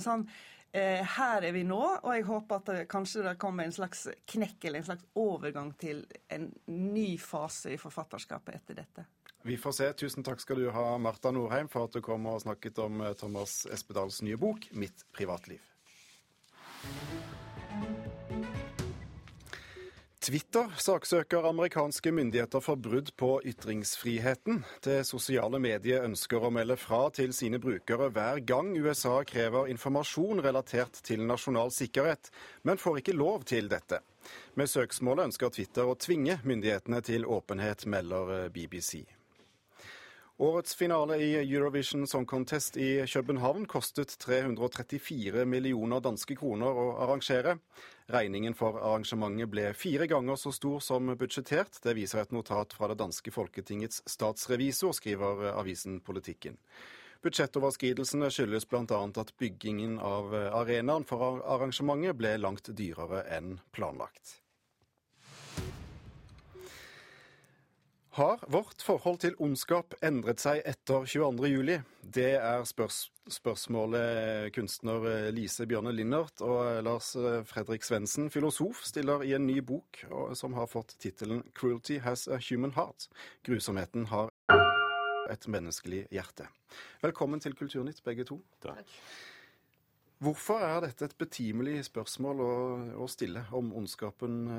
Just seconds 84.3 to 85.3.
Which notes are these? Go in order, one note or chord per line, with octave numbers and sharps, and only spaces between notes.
G#4 F5 D6 F6 F#6